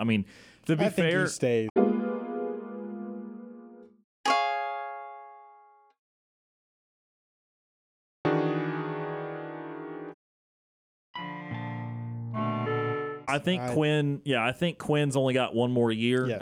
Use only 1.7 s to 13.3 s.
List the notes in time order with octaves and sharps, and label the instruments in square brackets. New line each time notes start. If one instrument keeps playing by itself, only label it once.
[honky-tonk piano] G3 G#3 A#3 B3 F4 G#4
[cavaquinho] G#4 C#5 F5
[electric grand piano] D#3 E3 D4 F#4 G#4
[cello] D3 F3 [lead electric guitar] B5
[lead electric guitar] A#2 A5
[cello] B2 D3 [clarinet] A3
[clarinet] A4